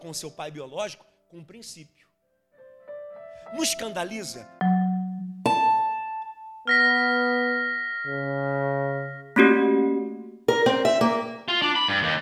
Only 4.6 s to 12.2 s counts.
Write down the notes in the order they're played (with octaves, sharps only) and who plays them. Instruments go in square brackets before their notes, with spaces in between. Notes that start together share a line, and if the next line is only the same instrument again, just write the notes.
[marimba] F#3
[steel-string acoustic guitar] A5
[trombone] B3 [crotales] F6 A#6 B6
[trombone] C#3
[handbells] A3 A#3 C#4 F#4 G4
[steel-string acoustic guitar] A#4
C4
E5
A#3
[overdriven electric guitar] F4
D4
B5
G2
D#2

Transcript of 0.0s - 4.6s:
com seu pai biológico com um princípio. Não escandaliza